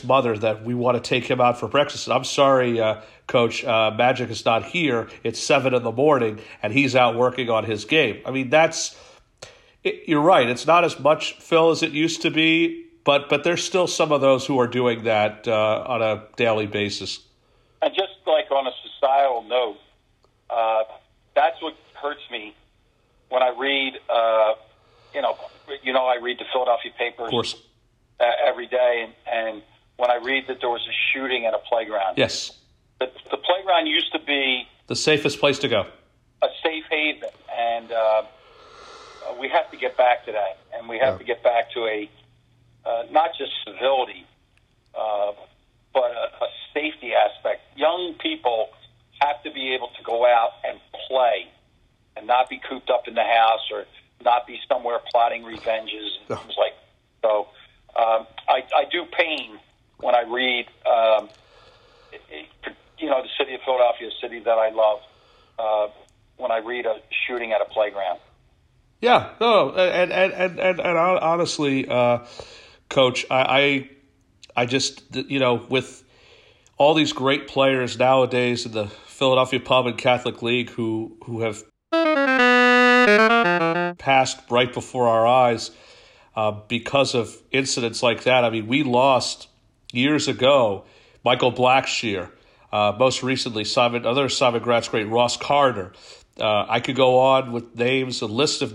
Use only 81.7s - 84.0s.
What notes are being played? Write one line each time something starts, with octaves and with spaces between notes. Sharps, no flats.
E4
D#4
C#4
C4
B3
G#3
A3
A#3
F3
E3
F3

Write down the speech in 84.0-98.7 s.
passed right before our eyes uh, because of incidents like that. I mean, we lost years ago Michael Blackshear. Uh, most recently, Simon, other Simon Gratz great Ross Carter. Uh, I could go on with names, a list of